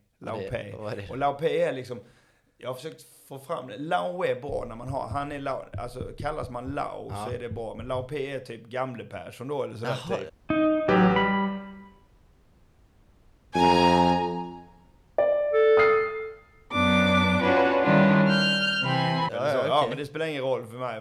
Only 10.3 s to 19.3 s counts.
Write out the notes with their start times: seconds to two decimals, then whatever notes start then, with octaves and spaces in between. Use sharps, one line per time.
10.50 D#4
10.88 A1 F#3 G4 B4
11.16 G3 B5
13.55 F2 G#5 A#5
15.18 D5
15.53 A4
15.77 D#6 F6 C7
16.72 F#2 B3 D4 D6
17.42 C#4 D4 F4 F#4 B4
17.81 D#3 G3 C#4 D4 E4 F4
18.27 F6 G6
18.82 C3 E3 C4 G#5 B5